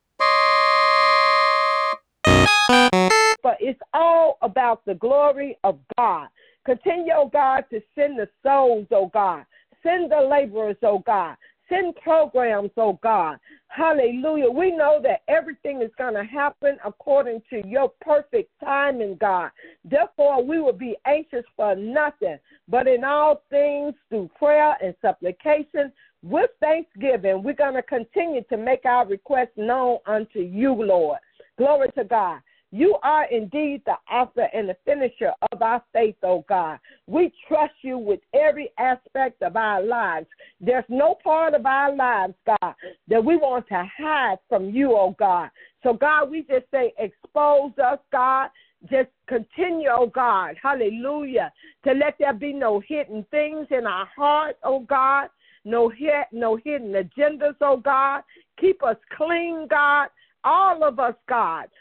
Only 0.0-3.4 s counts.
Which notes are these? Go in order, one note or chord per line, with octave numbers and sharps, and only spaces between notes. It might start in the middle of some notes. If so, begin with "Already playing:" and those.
C#5 D#5 C6 D6
B1 F#2 D#5
G#5 D#6
B3 G5
F#3
A4 C7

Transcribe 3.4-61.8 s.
For it's all about the glory of God. Continue, oh God, to send the souls, oh God. Send the laborers, oh God. Send programs, oh God. Hallelujah. We know that everything is going to happen according to your perfect timing, God. Therefore, we will be anxious for nothing, but in all things through prayer and supplication with thanksgiving, we're going to continue to make our requests known unto you, Lord. Glory to God. You are indeed the author and the finisher of our faith, oh God. We trust you with every aspect of our lives. There's no part of our lives, God, that we want to hide from you, oh God. So, God, we just say, expose us, God. Just continue, oh God, hallelujah, to let there be no hidden things in our heart, oh God, no, no hidden agendas, oh God. Keep us clean, God all of us, God.